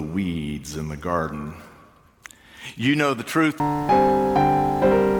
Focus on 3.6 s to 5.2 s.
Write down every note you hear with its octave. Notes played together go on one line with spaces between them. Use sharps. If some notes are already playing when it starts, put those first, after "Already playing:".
Already playing: D3 A#5
G3 C4 G#5
D3 G5
G3 C4 C5
A#4